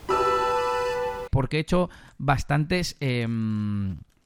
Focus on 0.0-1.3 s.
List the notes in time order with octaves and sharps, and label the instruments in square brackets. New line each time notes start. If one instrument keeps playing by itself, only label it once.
[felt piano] G4 E6 [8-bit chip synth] B4 A5 B5